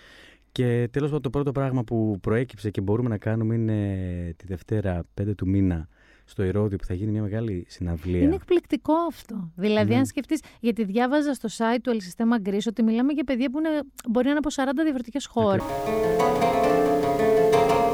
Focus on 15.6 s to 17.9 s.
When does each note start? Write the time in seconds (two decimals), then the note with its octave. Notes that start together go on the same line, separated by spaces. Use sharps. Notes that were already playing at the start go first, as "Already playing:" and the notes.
Already playing: C#4 D#4
15.69 C#3
15.86 A3
16.03 F3
16.19 C#3 B3 C#4
16.35 C#3
16.41 A#3 C4
16.53 A3
16.63 C4 D4
16.70 F3
16.86 C#3
17.03 C#3
17.19 A3
17.37 F3
17.52 C#3 A#3 C4
17.69 C#3 A#3 C4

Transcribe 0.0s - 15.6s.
Και τέλος πάντων το πρώτο πράγμα που προέκυψε και μπορούμε να κάνουμε είναι τη Δευτέρα 5 του μήνα στο Ηρώδιο που θα γίνει μια μεγάλη συναυλία. Είναι εκπληκτικό αυτό. Δηλαδή, ναι. αν σκεφτείς, γιατί διάβαζα στο site του El Sistema ότι μιλάμε για παιδιά που είναι, μπορεί να είναι από 40 διαφορετικές χώρες.